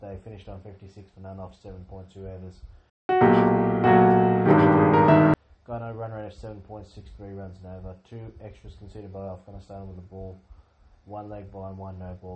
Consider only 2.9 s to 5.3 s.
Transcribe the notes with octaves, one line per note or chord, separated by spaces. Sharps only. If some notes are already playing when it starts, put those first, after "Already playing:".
F#4
B1 A#2 F#3 G4
B1 A#2 F#3 F#4
G#1 G2 D#3 G4
G4
G#4
A#4
D#3 E5